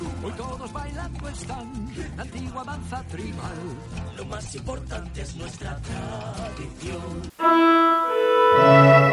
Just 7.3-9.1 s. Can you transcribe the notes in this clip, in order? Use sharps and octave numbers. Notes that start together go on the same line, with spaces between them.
E4
A4 B4
C#3 E5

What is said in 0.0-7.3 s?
Hoy todos bailando están, la antigua danza tribal. Lo más importante es nuestra tradición.